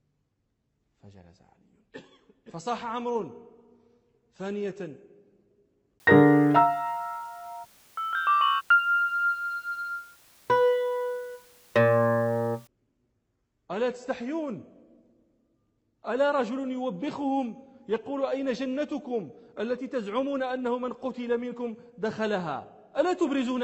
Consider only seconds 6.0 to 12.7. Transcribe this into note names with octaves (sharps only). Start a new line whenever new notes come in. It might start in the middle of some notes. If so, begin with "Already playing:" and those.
D3 D4 G#4 A#4 A#6
F5 A#5 E6
E6
F6 G6
D6
C#6 F#7
F6
B4
A#2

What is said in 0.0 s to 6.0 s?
فجلس علي. فصاح عمرو ثانية